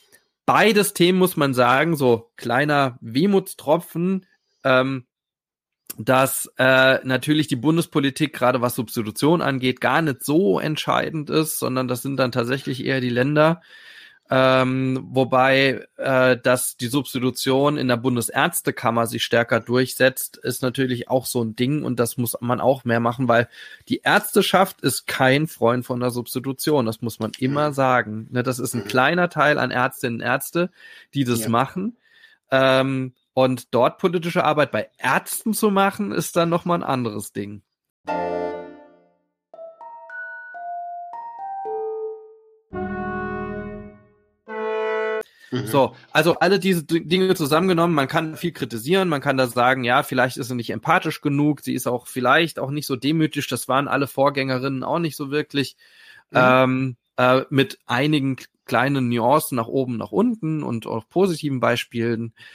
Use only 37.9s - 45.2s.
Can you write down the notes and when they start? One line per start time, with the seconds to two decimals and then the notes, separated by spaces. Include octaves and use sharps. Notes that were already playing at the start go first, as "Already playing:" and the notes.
38.07 F2 D4 D#5 F5 A5
39.54 E5
39.81 A#5
40.10 F#6
40.54 F5
41.13 A#5
41.39 G5
41.65 A4
42.73 D#1 G2 G#3 F#4
44.49 A3 B4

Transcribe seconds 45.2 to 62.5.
Mhm. So, also alle diese Dinge zusammengenommen, man kann viel kritisieren, man kann da sagen, ja, vielleicht ist sie nicht empathisch genug, sie ist auch vielleicht auch nicht so demütig, das waren alle Vorgängerinnen auch nicht so wirklich, mhm. ähm, äh, mit einigen kleinen Nuancen nach oben, nach unten und auch positiven Beispielen,